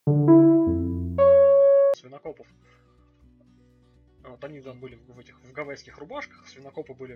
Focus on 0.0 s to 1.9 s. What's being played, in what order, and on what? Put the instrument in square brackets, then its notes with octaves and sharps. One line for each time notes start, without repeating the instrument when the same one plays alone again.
[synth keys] D3
E4
F2
C#5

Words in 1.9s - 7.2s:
свинокопов. Вот они там были в этих в гавайских рубашках, свинокопы были